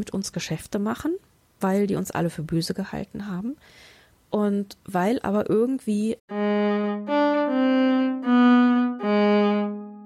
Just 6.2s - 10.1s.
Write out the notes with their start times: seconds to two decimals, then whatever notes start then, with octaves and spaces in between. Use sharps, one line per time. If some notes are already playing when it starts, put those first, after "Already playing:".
6.33 G#3
7.09 D4
7.48 C4
8.25 B3
9.02 G#3